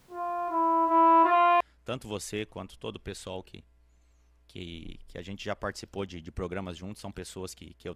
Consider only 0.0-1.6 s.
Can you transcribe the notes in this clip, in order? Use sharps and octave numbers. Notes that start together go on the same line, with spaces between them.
F4
E4
E4
F4